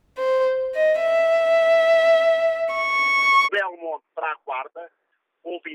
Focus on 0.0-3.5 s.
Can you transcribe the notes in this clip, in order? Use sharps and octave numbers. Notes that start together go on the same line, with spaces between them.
C5
D#5
E5
C#6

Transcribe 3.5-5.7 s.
Belmonte para a Guarda houve